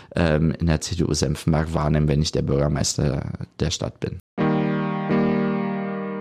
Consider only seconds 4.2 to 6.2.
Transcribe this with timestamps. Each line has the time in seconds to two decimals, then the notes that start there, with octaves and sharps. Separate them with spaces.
4.38 D#3 G3 A#3
5.09 D#3 G3 A#3